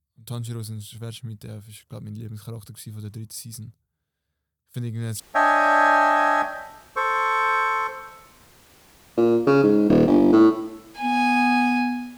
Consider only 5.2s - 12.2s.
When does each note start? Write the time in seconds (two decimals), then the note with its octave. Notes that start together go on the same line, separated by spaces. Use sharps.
5.35 D4 C#5 D#5 E5 G5 G#5
6.96 A4 C5 C#6
9.17 A#2
9.47 C#3
9.63 G#2
9.89 D#1
10.07 G1
10.33 A2
11.01 B3 G#5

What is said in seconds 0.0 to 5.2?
Tanjiro sein Schwertschmied, der ist, glaube mein Lieblingscharakter von der dritten Season. Ich finde irgendwie, das